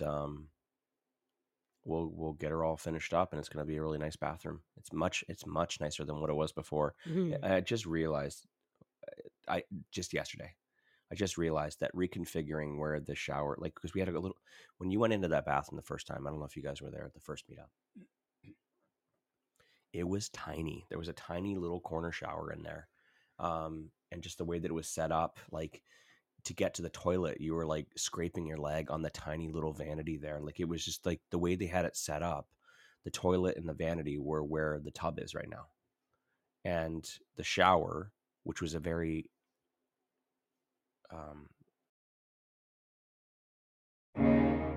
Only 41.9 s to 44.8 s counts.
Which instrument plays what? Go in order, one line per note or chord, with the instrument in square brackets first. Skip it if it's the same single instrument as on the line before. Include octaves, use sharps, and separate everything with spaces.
[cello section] D#2 C#3 A#3 D#4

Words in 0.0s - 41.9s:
um, we'll, we'll get her all finished up and it's going to be a really nice bathroom. It's much, it's much nicer than what it was before. Mhm. I just realized, I just yesterday, I just realized that reconfiguring where the shower, like, because we had a little, when you went into that bathroom the first time, I don't know if you guys were there at the first meetup. It was tiny. There was a tiny little corner shower in there. Um, and just the way that it was set up, like to get to the toilet, you were like scraping your leg on the tiny little vanity there. Like it was just like the way they had it set up, the toilet and the vanity were where the tub is right now. And the shower, which was a very um